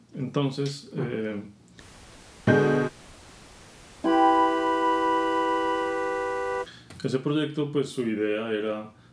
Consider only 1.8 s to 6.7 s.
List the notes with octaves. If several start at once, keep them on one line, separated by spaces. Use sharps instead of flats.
B2 D3 G#3 G#4 G6
E4 G4 B4 G5 B5 C6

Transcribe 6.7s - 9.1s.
ese proyecto, pues su idea era